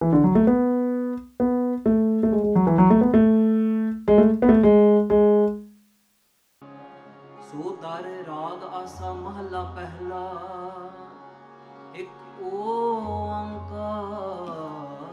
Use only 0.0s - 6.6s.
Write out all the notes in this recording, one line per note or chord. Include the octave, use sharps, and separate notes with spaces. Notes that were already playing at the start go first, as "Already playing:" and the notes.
E3
D3
F#3
A3
B3
B3
A3
A3
G#3
G#3
F#3
E3
F#3
A3
B3
A3
G#3
A3
B3
A3
G#3
G#3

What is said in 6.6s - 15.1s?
ਸੋ ਦਰ ਰਾਗ ਆਸਾ ਮਹਲਾ ਪਹਿਲਾ। ਇੱਕ ਓੰਕਾਰ